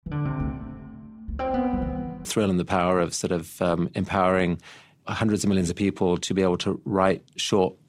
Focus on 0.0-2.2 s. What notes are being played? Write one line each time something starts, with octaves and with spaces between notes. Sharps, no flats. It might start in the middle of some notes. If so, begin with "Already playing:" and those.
E3
D3
C3
A3
B3
C4
B3
F#3
E3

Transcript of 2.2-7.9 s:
thrill and the power of sort of um, empowering hundreds of millions of people to be able to write short